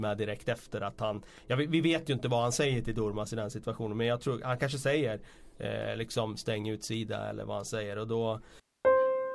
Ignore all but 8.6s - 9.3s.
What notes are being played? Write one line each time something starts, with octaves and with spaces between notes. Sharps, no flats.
C5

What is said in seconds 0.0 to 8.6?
med direkt efter att han ja, vi, vi, vet ju inte vad han säger till Durmas i den situationen men jag tror han kanske säger eh, liksom stäng utsida eller vad han säger och då